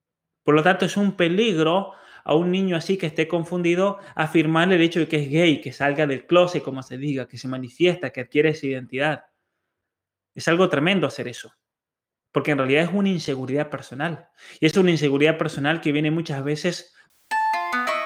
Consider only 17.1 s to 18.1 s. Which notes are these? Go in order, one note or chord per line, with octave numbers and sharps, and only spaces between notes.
A5
F4
B3
E4 D#5 E5 C#6